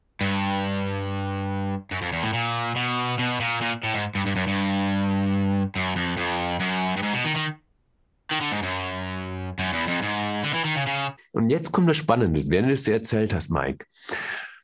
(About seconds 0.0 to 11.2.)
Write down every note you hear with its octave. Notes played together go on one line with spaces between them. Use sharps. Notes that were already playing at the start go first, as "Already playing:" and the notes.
G2
F#2
F2
E2
A2
A#2
B2
B2
A#2
A#2
A2
G#2
G2
G2
F#2
G2
F#2
F2
F2
F#2
G2
G#2
B2
D#3
D#3
D#3
D3
G#2
F#2
F#2
E2
F2
G#2
D3
E3
D#3
C#3
C#3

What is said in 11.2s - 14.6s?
und jetzt kommt das Spannende, während du es erzählt hast, Mike.